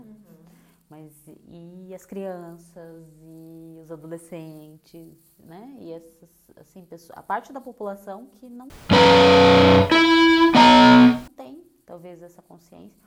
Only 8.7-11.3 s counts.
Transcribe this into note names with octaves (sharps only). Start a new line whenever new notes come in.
F#2 C#4 B4 A#5
E4
B3 D#5 A#5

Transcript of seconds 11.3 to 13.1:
tem talvez essa consciência,